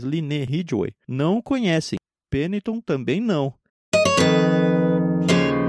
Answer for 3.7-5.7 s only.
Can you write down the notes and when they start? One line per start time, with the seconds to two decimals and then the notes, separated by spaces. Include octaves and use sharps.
3.93 D#5
4.05 C#5
4.17 F2 D#3 B4
5.29 D#2 C#3 F3 C#5